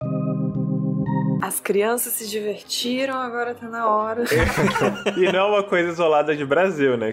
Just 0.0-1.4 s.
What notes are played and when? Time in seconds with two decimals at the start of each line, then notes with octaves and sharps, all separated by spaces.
0.01 C3 D#3 G3 C4 D#5
0.54 C3 D#3 G3 C4
1.06 C3 D#3 G3 C4 A#5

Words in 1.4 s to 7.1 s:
As crianças se divertiram, agora tá na hora. E não é uma coisa isolada de Brasil, né?